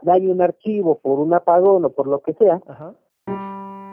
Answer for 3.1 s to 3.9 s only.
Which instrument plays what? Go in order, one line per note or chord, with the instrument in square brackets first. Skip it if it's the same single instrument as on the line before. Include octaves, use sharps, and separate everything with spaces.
[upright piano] G3